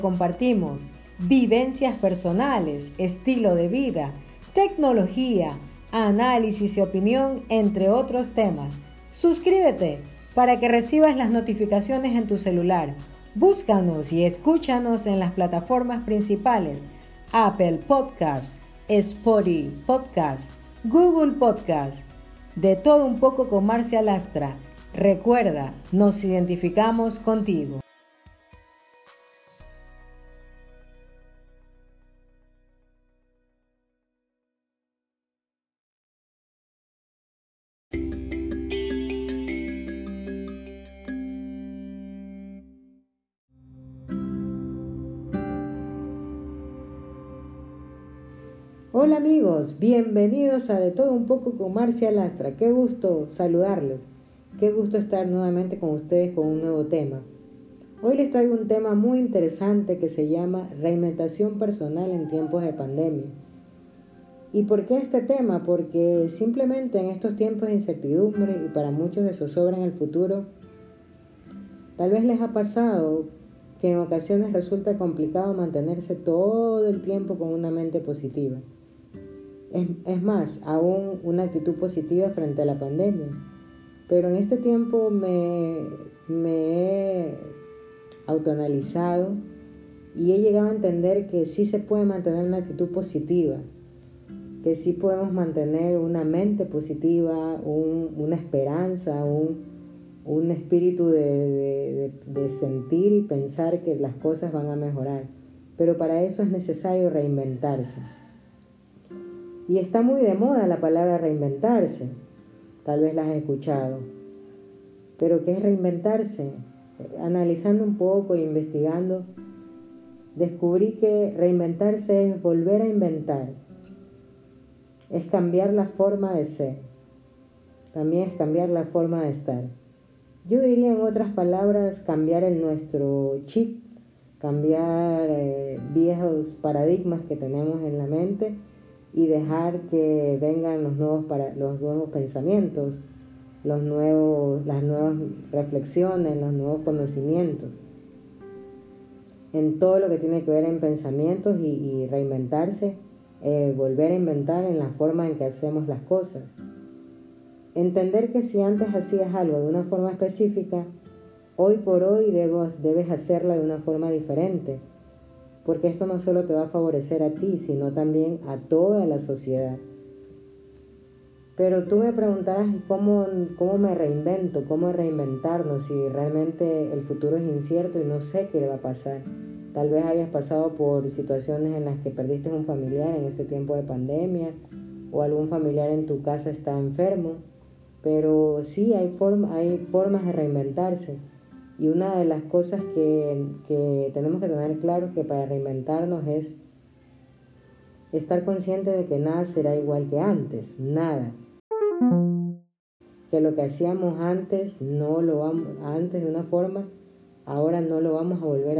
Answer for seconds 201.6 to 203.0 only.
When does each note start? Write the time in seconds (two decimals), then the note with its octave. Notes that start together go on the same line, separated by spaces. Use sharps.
201.71 A4
201.81 G#4
201.91 F4
202.01 B3
202.11 F3